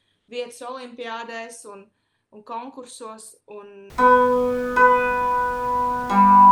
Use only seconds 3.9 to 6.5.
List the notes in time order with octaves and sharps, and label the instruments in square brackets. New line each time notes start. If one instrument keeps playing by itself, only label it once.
[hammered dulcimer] B3
B4
G3